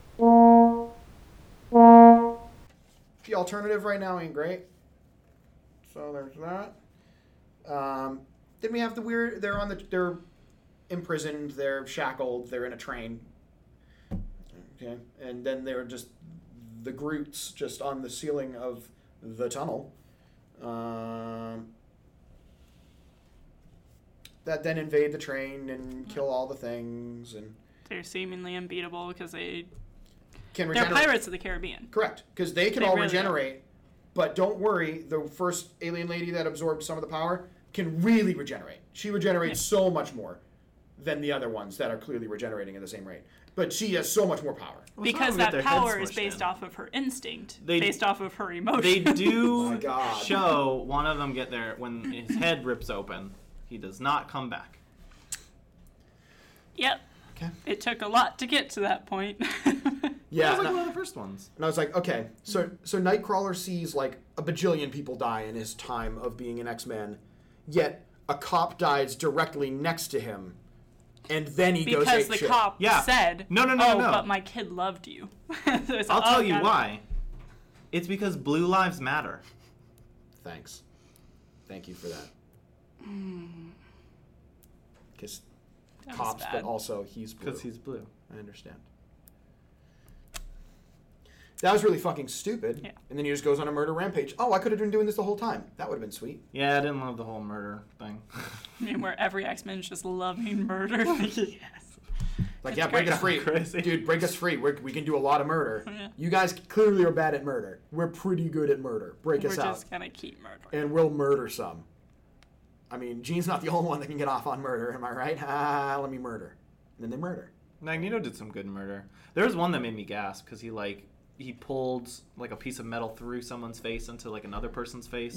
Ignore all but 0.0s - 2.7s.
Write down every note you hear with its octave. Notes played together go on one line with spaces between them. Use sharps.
A#3
A#3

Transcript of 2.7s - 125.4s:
the alternative right now ain't great. So there's that. Um, then we have the weird. They're on the. They're imprisoned. They're shackled. They're in a train. Okay, and then they're just the Groots just on the ceiling of the tunnel. Um, that then invade the train and kill all the things and They're seemingly unbeatable because they can they're pirates of the Caribbean. Correct, because they can They all really regenerate. But don't worry, the first alien lady that absorbed some of the power can really regenerate. She regenerates so much more than the other ones that are clearly regenerating at the same rate. But she has so much more power. because some of them get that power is based in. off of her instinct, They- based off of her emotion. They do oh My God. show one of them get there when his head rips open. He does not come back. yep. Okay. It took a lot to get to that point. Yeah. That was like and one of the first ones. And I was like, okay, so so Nightcrawler sees like a bajillion people die in his time of being an X Man, yet a cop dies directly next to him, and then he goes because the shit. cop Yeah. said, No, no, no, oh, no. but my kid loved you." So I'll like, tell oh, you got why. It's because blue lives matter. Thanks. Thank you for that. Hmm. Because That cops, but also he's blue. Because he's blue. I understand. That was really fucking stupid. Yeah. And then he just goes on a murder rampage. Oh, I could have been doing this the whole time. That would have been sweet. Yeah, I didn't love the whole murder thing. I mean, where every X Men is just loving murder. yes. Like, It's yeah, break us free, Crazy. dude. Break us free. We're, we can do a lot of murder. Yeah. You guys clearly are bad at murder. We're pretty good at murder. Break We're us out, just gonna keep murdering. and we'll murder some. I mean, Jean's not the only one that can get off on murder. Am I right? Ah, let me murder. And then they murder. Magneto did some good murder. There was one that made me gasp because he like he pulled like a piece of metal through someone's face into like another person's face.